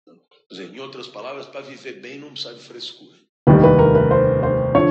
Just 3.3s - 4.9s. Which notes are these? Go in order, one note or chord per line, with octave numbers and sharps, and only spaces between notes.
F1 D#2 D#3 G3 B4
B4
A#4
B4
C5
C5
D3 F3 C#5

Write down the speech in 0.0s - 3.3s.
Em outras palavras, para viver bem não precisa de frescura.